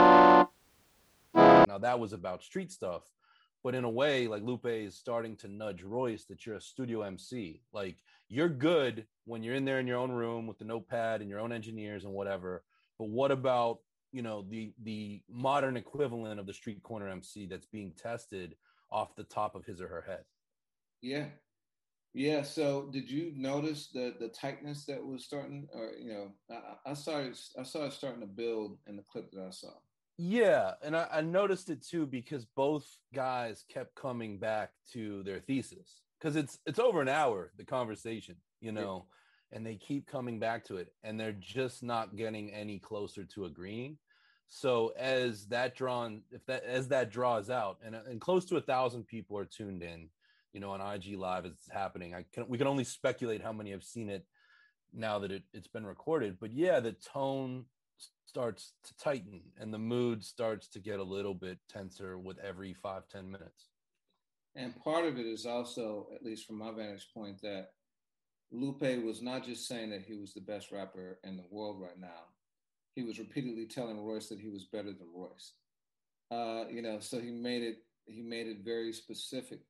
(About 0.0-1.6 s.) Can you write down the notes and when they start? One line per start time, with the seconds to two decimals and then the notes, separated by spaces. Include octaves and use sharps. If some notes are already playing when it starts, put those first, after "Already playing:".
Already playing: F#3 B3 D4 F4
1.36 C#3 F3 G#3 B3 E4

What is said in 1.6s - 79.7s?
Now, that was about street stuff, but in a way, like Lupe is starting to nudge Royce that you're a studio MC. Like you're good when you're in there in your own room with the notepad and your own engineers and whatever. But what about you know the the modern equivalent of the street corner MC that's being tested off the top of his or her head. Yeah, yeah. So did you notice the the tightness that was starting, or you know, I, I started I saw it starting to build in the clip that I saw. Yeah, and I, I noticed it too because both guys kept coming back to their thesis because it's it's over an hour the conversation, you know. Yeah and they keep coming back to it and they're just not getting any closer to agreeing. So as that drawn if that as that draws out and, and close to a thousand people are tuned in you know on ig live as it's happening i can we can only speculate how many have seen it now that it, it's been recorded. But yeah the tone starts to tighten and the mood starts to get a little bit tenser with every five ten minutes. And part of it is also at least from my vantage point that Lupe was not just saying that he was the best rapper in the world right now. He was repeatedly telling Royce that he was better than Royce. Uh, you know, so he made it he made it very specific.